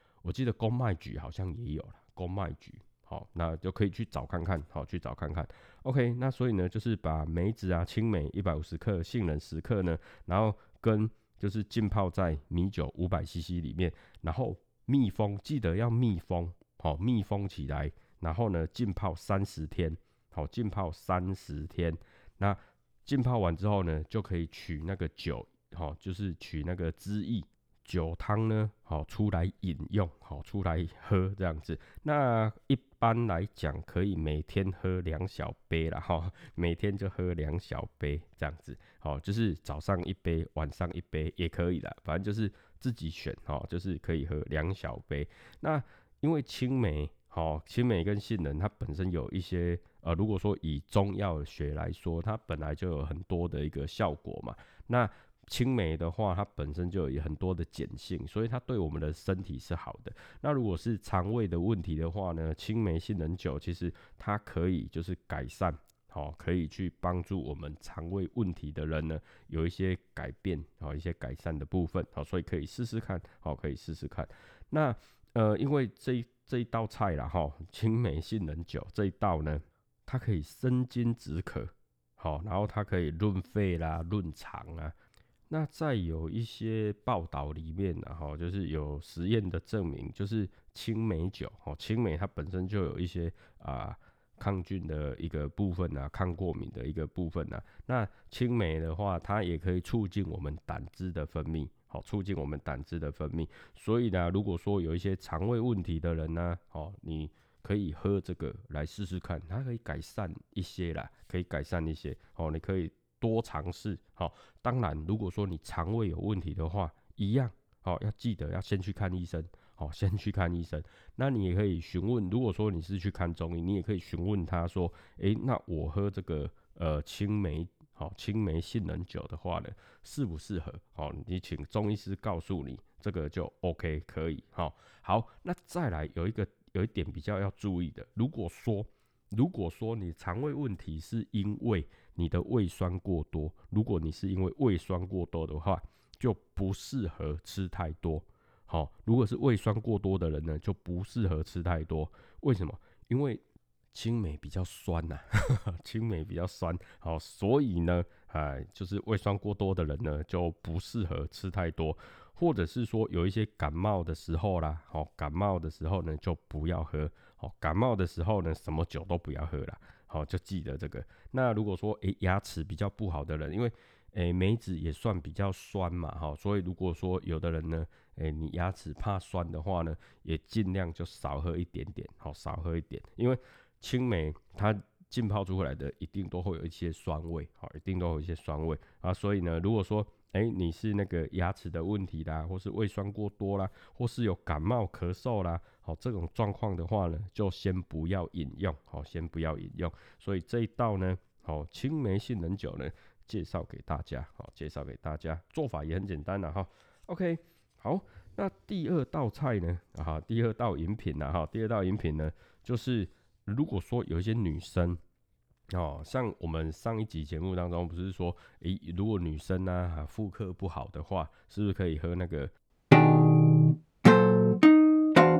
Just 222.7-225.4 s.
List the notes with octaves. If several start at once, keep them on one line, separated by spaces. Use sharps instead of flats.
B2 D#3 D4 G4 G#4
A#2 F#3 A4 C5
D#4
E2 D4 F#4 C5 F5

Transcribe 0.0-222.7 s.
我记得公卖局好像也有了，公卖局，好，那就可以去找看看，好，去找看看。OK，那所以呢，就是把梅子啊、青梅一百五十克、杏仁十克呢，然后跟就是浸泡在米酒五百 CC 里面，然后密封，记得要密封，好，密封起来，然后呢浸泡三十天，好，浸泡三十天。那浸泡完之后呢，就可以取那个酒，好，就是取那个汁液。酒汤呢，好出来饮用，好出来喝这样子。那一般来讲，可以每天喝两小杯了哈， 每天就喝两小杯这样子。好，就是早上一杯，晚上一杯也可以的，反正就是自己选哈，就是可以喝两小杯。那因为青梅，好青梅跟杏仁，它本身有一些呃，如果说以中药学来说，它本来就有很多的一个效果嘛。那青梅的话，它本身就有很多的碱性，所以它对我们的身体是好的。那如果是肠胃的问题的话呢，青梅杏仁酒其实它可以就是改善，好，可以去帮助我们肠胃问题的人呢有一些改变，好一些改善的部分，好，所以可以试试看，好，可以试试看。那呃，因为这这一道菜啦，哈，青梅杏仁酒这一道呢，它可以生津止渴，好，然后它可以润肺啦、润肠啊。那在有一些报道里面呢，哈，就是有实验的证明，就是青梅酒，哦，青梅它本身就有一些啊抗菌的一个部分啊，抗过敏的一个部分啊。那青梅的话，它也可以促进我们胆汁的分泌，好，促进我们胆汁的分泌。所以呢，如果说有一些肠胃问题的人呢，哦，你可以喝这个来试试看，它可以改善一些啦，可以改善一些，哦，你可以。多尝试，好。当然，如果说你肠胃有问题的话，一样，好，要记得要先去看医生，好，先去看医生。那你也可以询问，如果说你是去看中医，你也可以询问他说，诶，那我喝这个呃青梅，好，青梅杏仁酒的话呢，适不适合？好，你请中医师告诉你，这个就 OK，可以，好，好。那再来有一个有一点比较要注意的，如果说。如果说你肠胃问题是因为你的胃酸过多，如果你是因为胃酸过多的话，就不适合吃太多。好，如果是胃酸过多的人呢，就不适合吃太多。为什么？因为青梅比较酸呐，青梅比较酸，好，所以呢，哎，就是胃酸过多的人呢，就不适合吃太多，或者是说有一些感冒的时候啦，好，感冒的时候呢，就不要喝，好，感冒的时候呢，什么酒都不要喝了，好，就记得这个。那如果说诶牙齿比较不好的人，因为诶梅子也算比较酸嘛，哈，所以如果说有的人呢，诶你牙齿怕酸的话呢，也尽量就少喝一点点，好，少喝一点，因为。青梅它浸泡出来的一定都会有一些酸味，好，一定都有一些酸味啊。所以呢，如果说哎你是那个牙齿的问题啦，或是胃酸过多啦，或是有感冒咳嗽啦，好这种状况的话呢，就先不要饮用，好，先不要饮用。所以这一道呢，好青梅杏仁酒呢，介绍给大家，好，介绍给大家，做法也很简单的哈。OK，好，那第二道菜呢，啊，第二道饮品呢，哈，第二道饮品呢，就是。如果说有一些女生，哦，像我们上一集节目当中不是说，诶，如果女生呢妇科不好的话，是不是可以喝那个